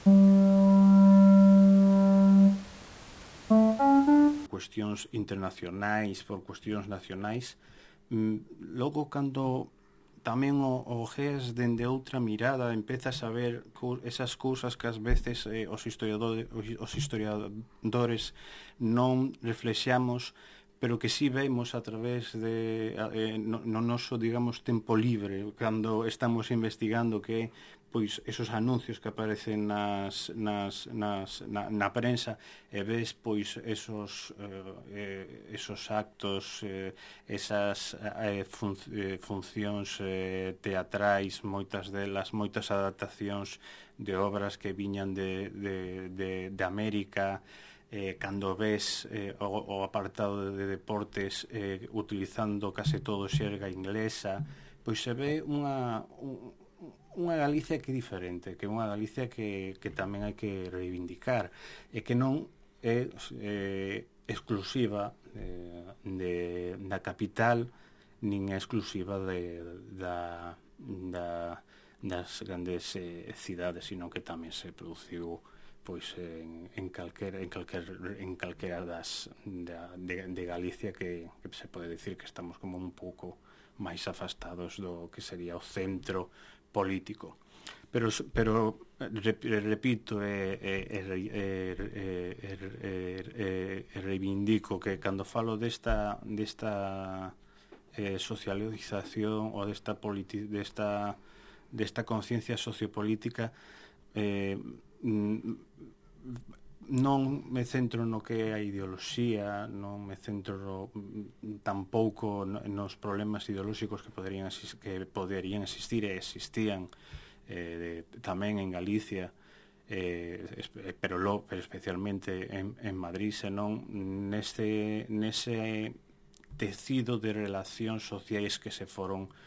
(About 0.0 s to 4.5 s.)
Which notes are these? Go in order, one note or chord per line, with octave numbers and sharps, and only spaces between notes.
G3
A3
C#4
D4